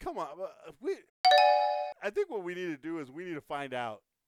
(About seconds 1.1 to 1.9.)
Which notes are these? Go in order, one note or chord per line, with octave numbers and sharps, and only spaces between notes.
F#5
D5
G#5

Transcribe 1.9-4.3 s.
I think what we need to do is we need to find out